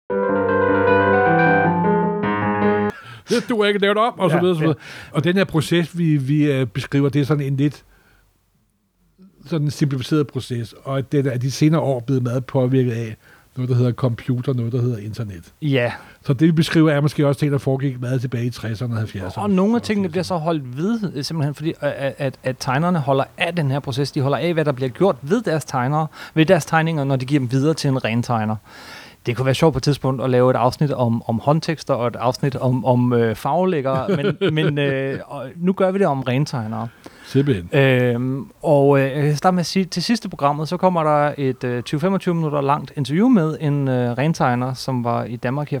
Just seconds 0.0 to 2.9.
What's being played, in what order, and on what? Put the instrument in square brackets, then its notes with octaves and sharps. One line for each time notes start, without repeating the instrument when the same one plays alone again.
[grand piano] G3 [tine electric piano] B4
[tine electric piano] C5
[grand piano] G2
[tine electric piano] A#4
[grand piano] G2 [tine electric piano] C5
[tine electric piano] B4
[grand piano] G2
[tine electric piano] A#4
[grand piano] G2 [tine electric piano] B4
[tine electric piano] C5
[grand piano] G3
[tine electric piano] F#5
[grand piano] E3 [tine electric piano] G5
[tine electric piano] G5
[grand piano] G2
F3
G#3
G#3
G#2
[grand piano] G#2 [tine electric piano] G#5
[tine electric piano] G#5
[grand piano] G#3
[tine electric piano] G#5